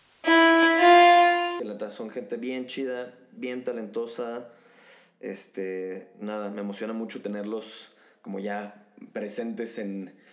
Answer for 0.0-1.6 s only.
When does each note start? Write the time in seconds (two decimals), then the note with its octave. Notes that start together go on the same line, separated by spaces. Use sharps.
0.25 E4
0.80 F4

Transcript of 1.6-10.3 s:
y la verdad son gente bien chida, bien talentosa, este, nada, me emociona mucho tenerlos como ya presentes en,